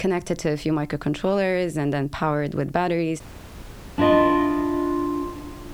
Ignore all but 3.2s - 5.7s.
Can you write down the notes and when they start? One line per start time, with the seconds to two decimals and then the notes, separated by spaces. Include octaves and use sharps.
3.98 D4 E4 F4 D#5